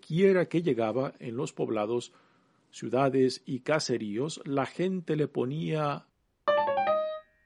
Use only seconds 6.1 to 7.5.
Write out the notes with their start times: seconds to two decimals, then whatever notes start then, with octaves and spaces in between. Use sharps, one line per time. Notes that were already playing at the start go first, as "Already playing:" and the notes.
6.48 D5
6.57 A5
6.67 C#5
6.77 G5
6.87 D#5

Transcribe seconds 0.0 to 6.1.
quiera que llegaba en los poblados, ciudades y caseríos, la gente le ponía